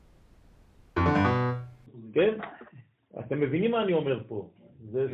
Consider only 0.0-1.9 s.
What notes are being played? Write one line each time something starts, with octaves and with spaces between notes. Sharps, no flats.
F2
D3
G2
B2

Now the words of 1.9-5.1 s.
כן? אתם מבינים מה אני אומר פה? זה